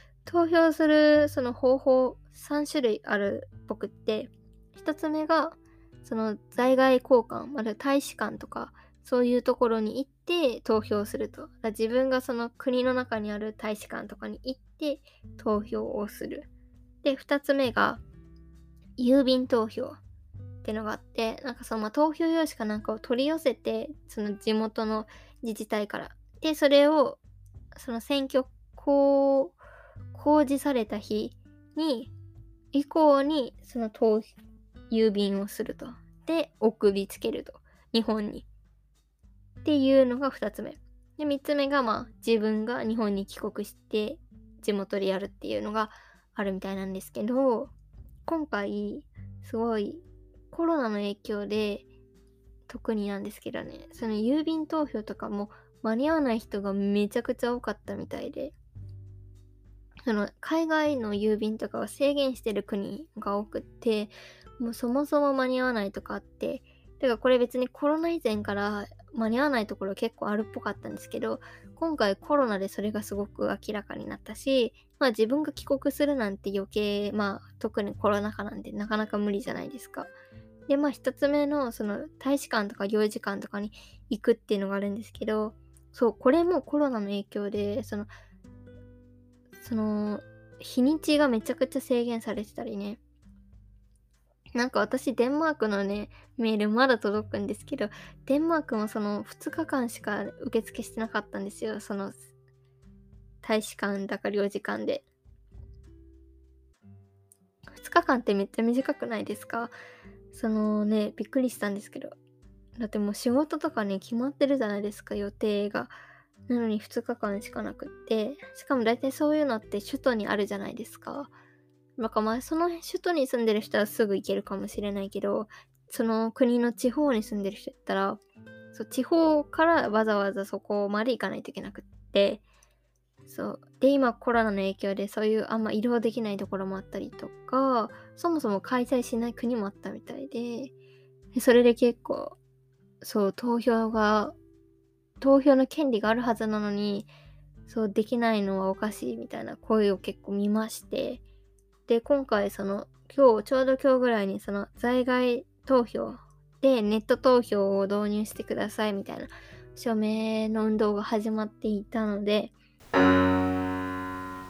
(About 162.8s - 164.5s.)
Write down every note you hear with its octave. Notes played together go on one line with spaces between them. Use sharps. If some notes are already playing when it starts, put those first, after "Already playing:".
F#2 F#3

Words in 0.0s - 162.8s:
投票するその方法3種類あるっぽくって、1つ目が その在外交換、まだ大使館とかそういうところに行って投票すると。自分がその国の中にある大使館とかに行って投票をする。で、2つ目が 郵便投票ってのがあって、なんかそのまあ投票用紙かなんかを取り寄せて、その地元の自治体から。で、それをその選挙公公示された日に、以降にその投郵便をすると。で、送りつけると。日本に。っていうのが2つ目。で、3つ目がまあ自分が日本に帰国して 地元でやるっていうのがあるみたいなんですけど、今回すごいコロナの影響で特になんですけどね、その郵便投票とかも間に合わない人がめちゃくちゃ多かったみたいで、その海外の郵便とかは制限してる国が多くって、もうそもそも間に合わないとかあって、てからこれ別にコロナ以前から間に合わないところ結構あるっぽかったんですけど、今回コロナでそれがすごく明らかになったし、まあ自分が帰国するなんて余計、まあ特にコロナ禍なんでなかなか無理じゃないですか。で、まあ一つ目のその大使館とか領事館とかに行くっていうのがあるんですけど、そう、これもコロナの影響で、その、その、日にちがめちゃくちゃ制限されてたりね、なんか私デンマークのね、メールまだ届くんですけど、デンマークもその2日間しか受付してなかったんですよ。その大使館だか領事館で。2日間ってめっちゃ短くないですか？そのね、びっくりしたんですけど。だってもう仕事とかね、決まってるじゃないですか、予定が。なのに2日間しかなくって。しかも大体そういうのって首都にあるじゃないですか。なんかまあその首都に住んでる人はすぐ行けるかもしれないけど、その国の地方に住んでる人だったら、そう地方からわざわざそこまで行かないといけなくって、そう。で、今コロナの影響でそういうあんま移動できないところもあったりとか、そもそも開催しない国もあったみたいで、でそれで結構、そう、投票が、投票の権利があるはずなのに、そうできないのはおかしいみたいな声を結構見まして、で、今回その、今日、ちょうど今日ぐらいにその在外投票でネット投票を導入してくださいみたいな署名の運動が始まっていたので、